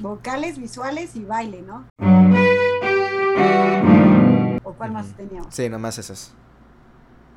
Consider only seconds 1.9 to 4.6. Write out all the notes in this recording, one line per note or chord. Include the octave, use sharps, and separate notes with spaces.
G2 F#3
B4
G4
E3 G3 F#4
G2 A#2 D#3 F3 G3 A3
B2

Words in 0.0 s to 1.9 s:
Vocales, visuales y baile, ¿no?